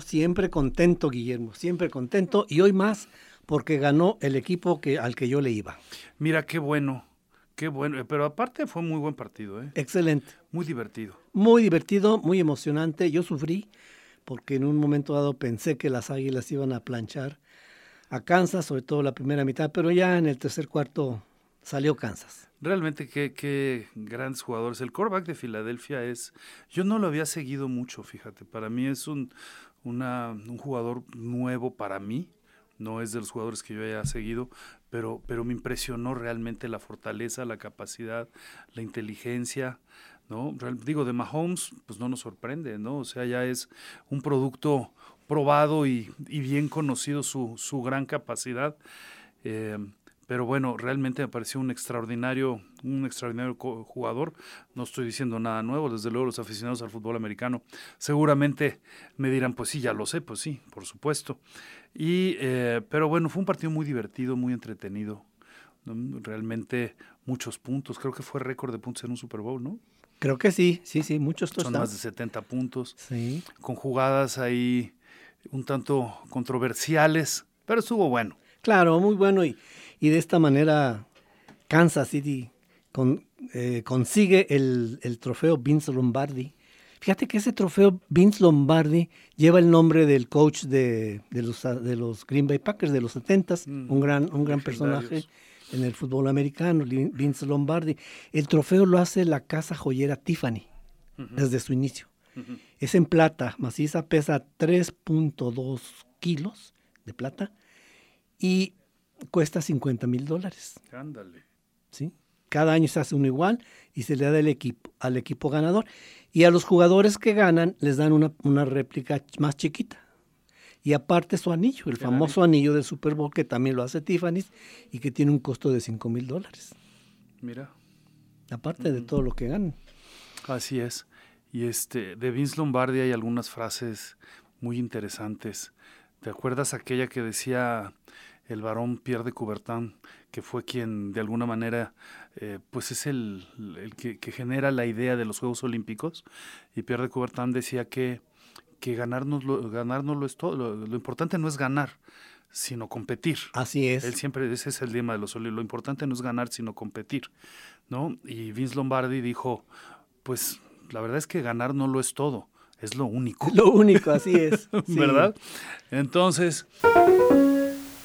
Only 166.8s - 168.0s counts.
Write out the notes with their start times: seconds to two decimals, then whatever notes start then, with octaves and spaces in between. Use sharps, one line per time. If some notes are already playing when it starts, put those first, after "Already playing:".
166.84 A#4
166.95 F4
167.07 F#4
167.19 B4
167.30 C#4